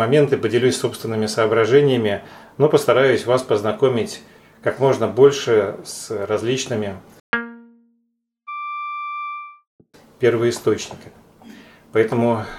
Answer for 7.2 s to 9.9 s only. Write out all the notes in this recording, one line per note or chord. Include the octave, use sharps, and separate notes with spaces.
A#3
D6